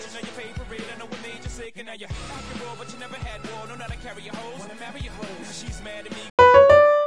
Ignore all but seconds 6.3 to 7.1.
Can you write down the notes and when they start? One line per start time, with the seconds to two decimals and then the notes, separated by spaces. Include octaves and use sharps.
6.39 B4
6.54 C#5
6.69 D5